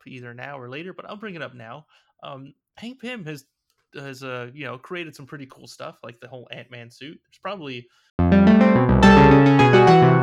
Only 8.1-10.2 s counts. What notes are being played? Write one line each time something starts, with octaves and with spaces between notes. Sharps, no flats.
F2
G3
A3
C4
B2
C2
G3 A4 A5
C#3
C#4
C#4
B2 G#4 G#5
G3 F#4 F#5
E3 F#4 F#5
C3